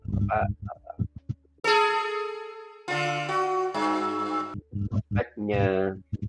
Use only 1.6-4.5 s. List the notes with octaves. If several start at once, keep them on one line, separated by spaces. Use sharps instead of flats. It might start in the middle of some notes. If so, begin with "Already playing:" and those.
G#4 A4
D3 F4
F#4
G2